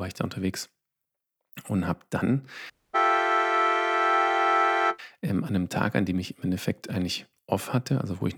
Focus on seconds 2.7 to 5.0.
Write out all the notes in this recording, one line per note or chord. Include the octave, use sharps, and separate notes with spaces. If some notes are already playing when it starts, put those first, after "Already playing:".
F4 G4 A4 E5 G5